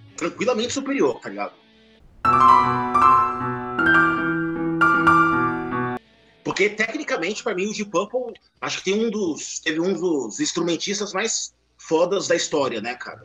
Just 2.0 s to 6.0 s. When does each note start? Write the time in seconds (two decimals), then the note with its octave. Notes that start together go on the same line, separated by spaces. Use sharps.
2.25 B2 E6
2.33 D6
2.40 C6
2.48 B5 D6
2.63 B2
2.94 D6
3.02 B2 C6 E6
3.40 B2
3.78 E3 F6
3.86 G6
3.94 D6 F6
4.17 E3
4.56 E3
4.81 D6 F6
4.94 E3
5.07 D6 F6
5.32 B2
5.71 B2